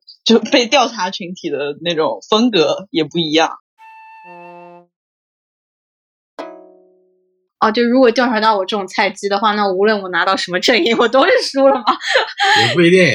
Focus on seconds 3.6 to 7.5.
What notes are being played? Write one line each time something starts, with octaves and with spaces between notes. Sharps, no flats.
A5
F3
F#3 D#4 E4